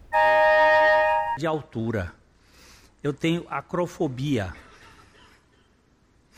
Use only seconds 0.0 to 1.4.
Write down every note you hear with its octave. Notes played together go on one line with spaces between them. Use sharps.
D#5 G#5 A#5